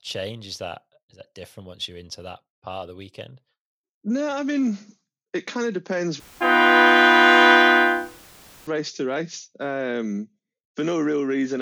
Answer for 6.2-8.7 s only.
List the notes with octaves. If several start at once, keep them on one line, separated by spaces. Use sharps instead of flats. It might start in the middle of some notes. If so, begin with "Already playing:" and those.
B3 D#4 F4 B4 G5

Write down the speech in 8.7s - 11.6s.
race to race. Um, for no real reason